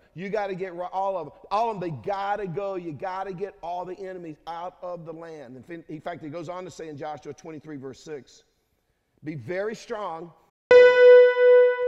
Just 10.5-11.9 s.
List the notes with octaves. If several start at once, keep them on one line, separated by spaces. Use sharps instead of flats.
B4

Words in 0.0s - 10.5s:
You got to get all of them. All of them, they got to go. You got to get all the enemies out of the land. In fact, he goes on to say in Joshua 23, verse 6, be very strong.